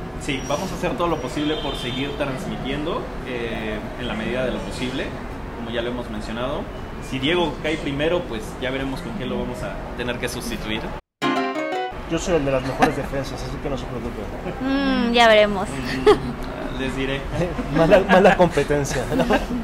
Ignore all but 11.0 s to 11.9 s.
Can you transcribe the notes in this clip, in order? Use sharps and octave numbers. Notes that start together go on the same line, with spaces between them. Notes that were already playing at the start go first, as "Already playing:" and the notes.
G#3 C4 D4 F4
C4 G4 F5
D#4 C#5
F#4 B4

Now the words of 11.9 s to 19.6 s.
Yo soy el de las mejores defensas, así que no se preocupe. Mm, ya veremos. Mm, les diré. mala, mala competencia.